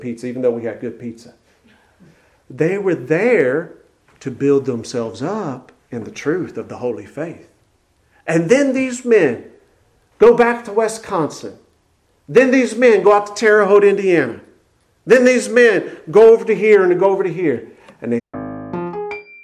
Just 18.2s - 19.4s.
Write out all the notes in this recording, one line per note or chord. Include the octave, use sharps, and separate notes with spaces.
G#1
F3
G#4
D7